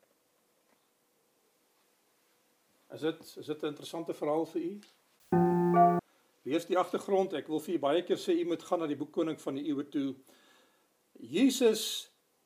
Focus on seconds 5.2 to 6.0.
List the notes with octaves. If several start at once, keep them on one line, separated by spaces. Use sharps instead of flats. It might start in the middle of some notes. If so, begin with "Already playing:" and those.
F3 C#4
G#4 C5 F5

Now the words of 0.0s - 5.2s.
Is dit is dit 'n interessante verhaal vir u?